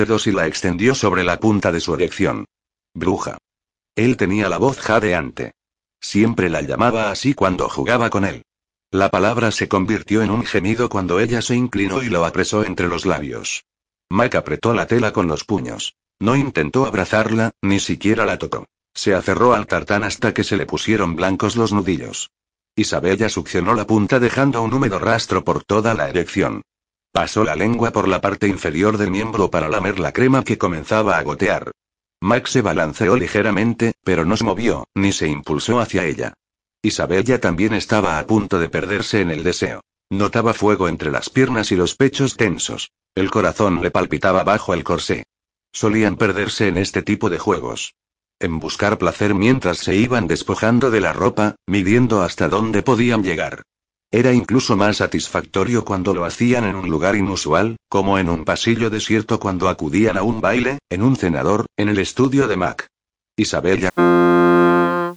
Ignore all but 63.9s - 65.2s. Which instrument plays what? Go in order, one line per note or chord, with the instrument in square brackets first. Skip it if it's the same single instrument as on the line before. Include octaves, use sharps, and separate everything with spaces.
[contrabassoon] F2 [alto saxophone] F3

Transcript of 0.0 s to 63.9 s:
dedos y la extendió sobre la punta de su erección. Bruja. Él tenía la voz jadeante. Siempre la llamaba así cuando jugaba con él. La palabra se convirtió en un gemido cuando ella se inclinó y lo apresó entre los labios. Mac apretó la tela con los puños. No intentó abrazarla, ni siquiera la tocó. Se aferró al tartán hasta que se le pusieron blancos los nudillos. Isabella succionó la punta dejando un húmedo rastro por toda la erección. Pasó la lengua por la parte inferior del miembro para lamer la crema que comenzaba a gotear. Max se balanceó ligeramente, pero no se movió, ni se impulsó hacia ella. Isabella también estaba a punto de perderse en el deseo. Notaba fuego entre las piernas y los pechos tensos. El corazón le palpitaba bajo el corsé. Solían perderse en este tipo de juegos. En buscar placer mientras se iban despojando de la ropa, midiendo hasta dónde podían llegar. Era incluso más satisfactorio cuando lo hacían en un lugar inusual, como en un pasillo desierto cuando acudían a un baile, en un cenador, en el estudio de Mac. Isabella